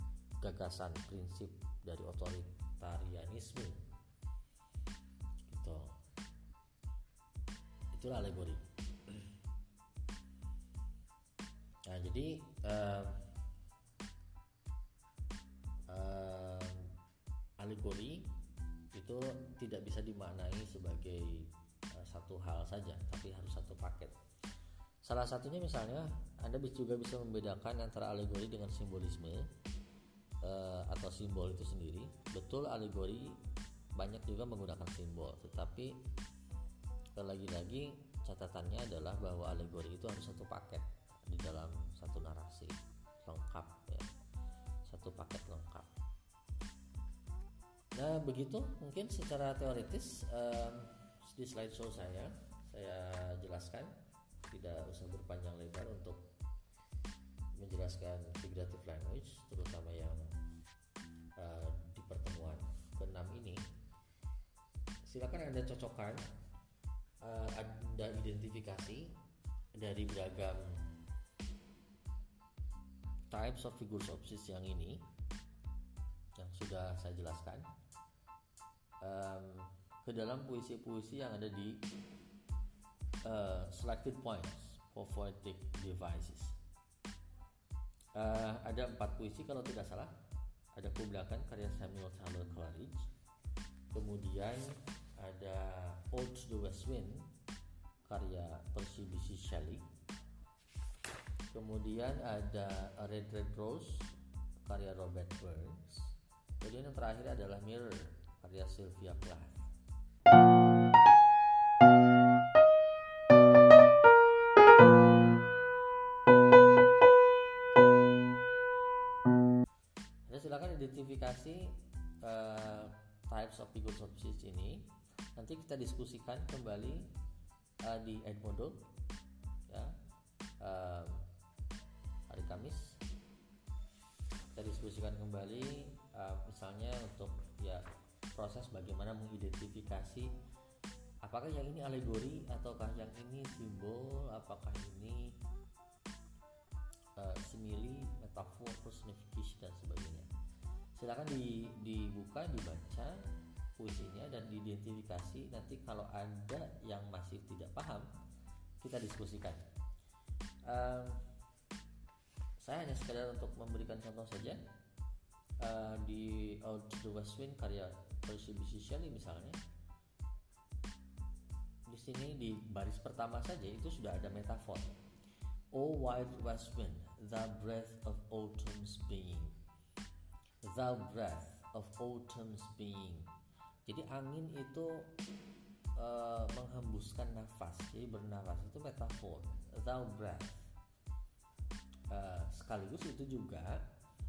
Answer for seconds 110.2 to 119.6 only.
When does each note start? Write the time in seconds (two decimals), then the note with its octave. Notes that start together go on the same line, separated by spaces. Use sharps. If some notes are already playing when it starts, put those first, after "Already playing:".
110.26 F5
110.32 A#2 F3 F#5
110.94 A#5
111.06 G#5
111.80 B2 F5
112.55 D#5
113.30 B2 D5
113.55 D5
113.71 D#5
113.79 D5
114.04 A#4
114.57 G#4
114.67 A#4
114.79 A#2 F3 B4
116.27 B2 B4
116.52 B4
116.77 B4
117.01 B4
117.76 B2 B4
119.25 B2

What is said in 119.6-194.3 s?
Anda silakan identifikasi uh, types of figures of speech ini. Nanti kita diskusikan kembali uh, di Edmodo ya uh, hari Kamis. Kita diskusikan kembali uh, misalnya untuk ya proses bagaimana mengidentifikasi apakah yang ini alegori ataukah yang ini simbol apakah ini uh, simili, metafor, personification dan sebagainya. Silakan di, dibuka, dibaca puisinya dan diidentifikasi. Nanti kalau ada yang masih tidak paham, kita diskusikan. Uh, saya hanya sekedar untuk memberikan contoh saja uh, di Out the West Wind karya Percy Bysshe Shelley misalnya di sini di baris pertama saja itu sudah ada metafor O white west wind, thou breath of autumn's being. Thou breath of autumn's being. Jadi angin itu uh, menghembuskan nafas. Jadi bernafas itu metafor. Thou breath. Uh, sekaligus itu juga